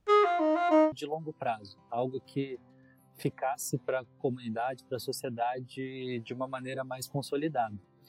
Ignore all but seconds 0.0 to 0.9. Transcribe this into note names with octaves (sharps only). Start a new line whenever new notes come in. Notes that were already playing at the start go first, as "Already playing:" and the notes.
G#4
F4
D#4
F4
D#4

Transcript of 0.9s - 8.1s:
de longo prazo, algo que ficasse para a comunidade, para a sociedade de uma maneira mais consolidada.